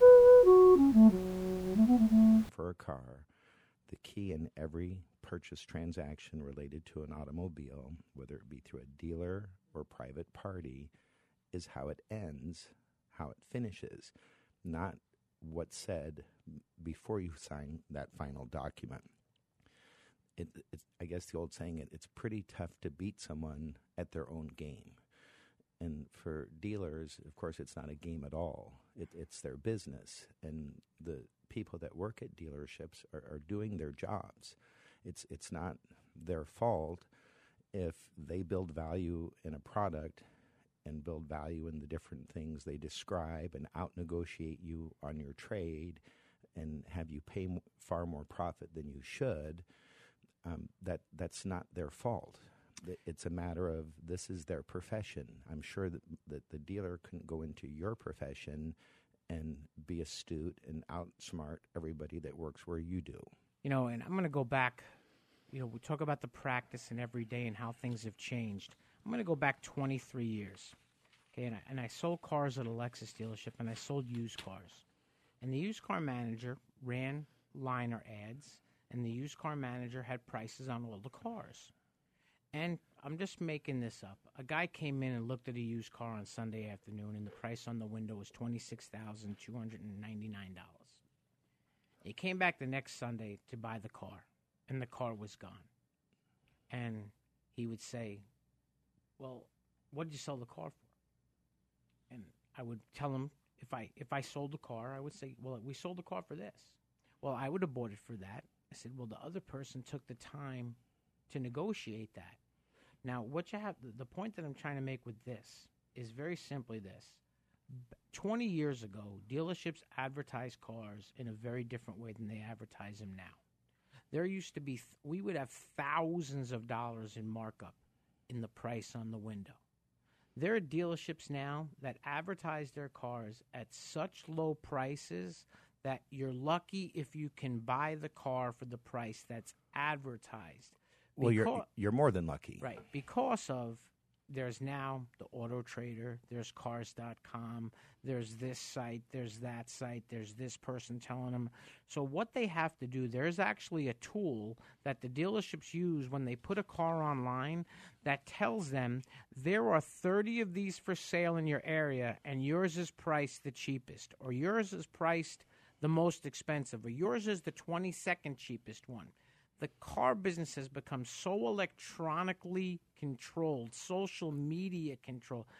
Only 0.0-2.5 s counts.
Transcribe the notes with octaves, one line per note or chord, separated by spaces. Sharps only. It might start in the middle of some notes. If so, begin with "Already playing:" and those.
Already playing: B4
F#4
C#4
A3
F#3
A3
B3
A3
A3